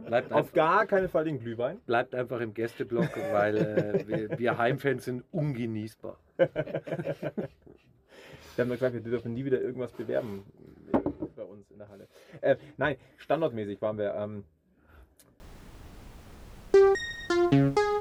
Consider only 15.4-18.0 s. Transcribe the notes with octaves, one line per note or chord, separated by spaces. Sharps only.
G4
A#6
F4
C#3
G#4